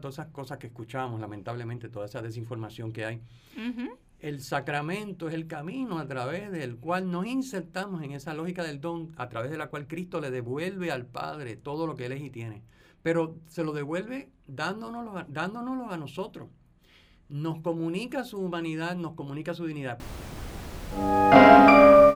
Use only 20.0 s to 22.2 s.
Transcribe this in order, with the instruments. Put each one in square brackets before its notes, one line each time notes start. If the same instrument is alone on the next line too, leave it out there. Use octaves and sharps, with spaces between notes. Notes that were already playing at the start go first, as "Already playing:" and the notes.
[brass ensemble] G2 D#5 G#5
[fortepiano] C#3 G#3 [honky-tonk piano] C4 E5 F5
[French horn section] D5 [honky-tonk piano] D6 D7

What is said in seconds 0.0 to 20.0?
Todas esas cosas que escuchamos, lamentablemente, toda esa desinformación que hay. El sacramento es el camino a través del cual nos insertamos en esa lógica del don, a través de la cual Cristo le devuelve al Padre todo lo que Él es y tiene. Pero se lo devuelve dándonoslo, dándonoslo a nosotros. Nos comunica su humanidad, nos comunica su dignidad.